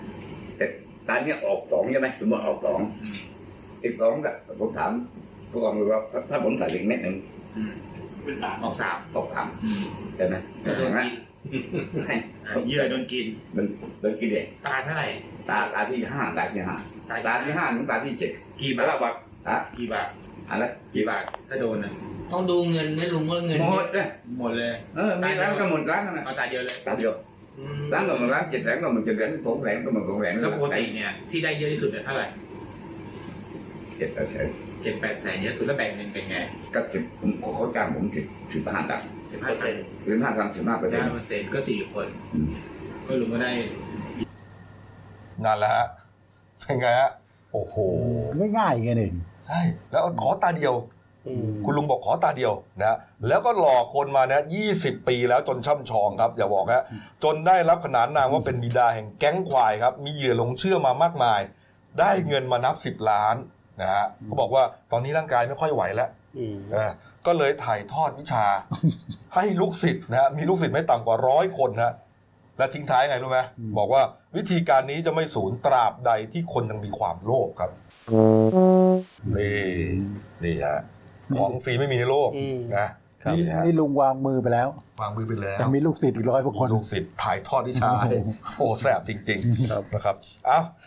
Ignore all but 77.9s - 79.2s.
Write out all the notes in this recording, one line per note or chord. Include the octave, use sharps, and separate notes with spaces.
A2
F#3